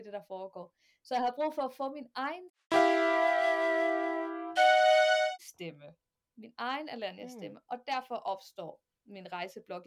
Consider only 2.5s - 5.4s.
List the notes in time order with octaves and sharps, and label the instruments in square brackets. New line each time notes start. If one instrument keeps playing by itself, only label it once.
[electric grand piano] E4 G4 F5 [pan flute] E5
[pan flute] D#5 [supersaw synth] F#5